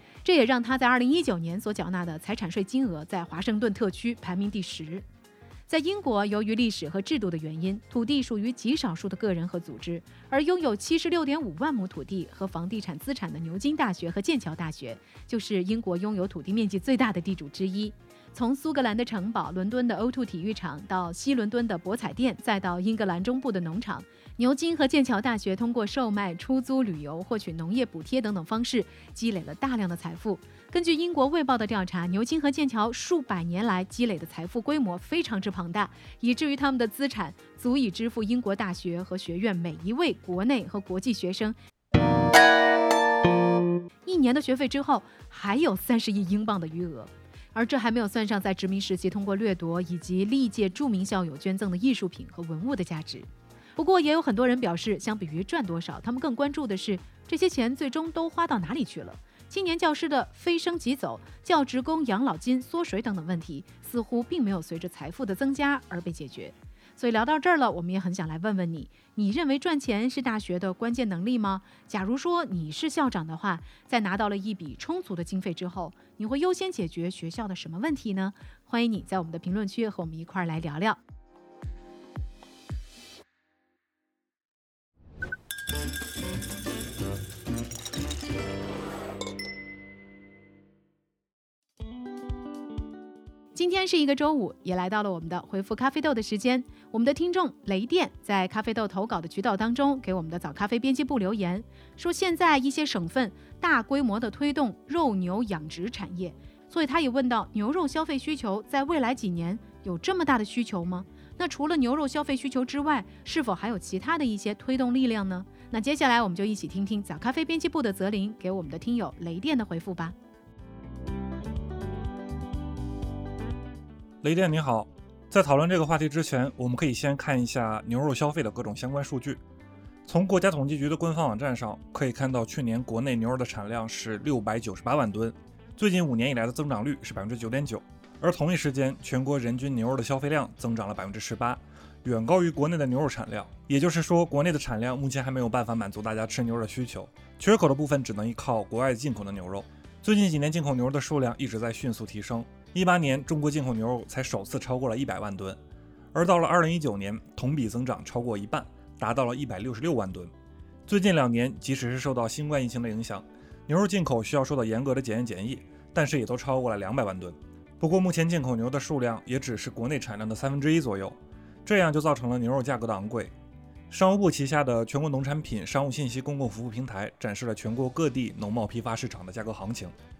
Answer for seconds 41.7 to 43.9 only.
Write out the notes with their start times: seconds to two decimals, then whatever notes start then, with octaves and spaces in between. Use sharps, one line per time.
41.94 F2 B2 D#3 A#3 D5
42.34 E4 F#5 G#5 A#5
42.91 A5
43.25 F3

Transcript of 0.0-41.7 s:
这也让它在2019年所缴纳的财产税金额在华盛顿特区排名第十。在英国，由于历史和制度的原因，土地属于极少数的个人和组织。而拥有七十六点五万亩土地和房地产资产的牛津大学和剑桥大学，就是英国拥有土地面积最大的地主之一。从苏格兰的城堡、伦敦的 O2 体育场到西伦敦的博彩店，再到英格兰中部的农场，牛津和剑桥大学通过售卖、出租、旅游、获取农业补贴等等方式，积累了大量的财富。根据英国卫报的调查，牛津和剑桥数百年来积累的财富规模非常之庞大，以至于他们的资产足以支付英国大学和学院每一位国内和国际学生